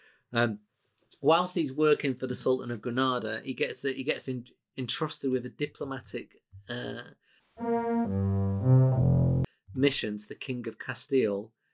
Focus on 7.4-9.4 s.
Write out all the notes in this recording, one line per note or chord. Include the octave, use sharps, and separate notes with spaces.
A#3
G2
C3
F1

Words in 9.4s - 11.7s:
mission to the King of Castile.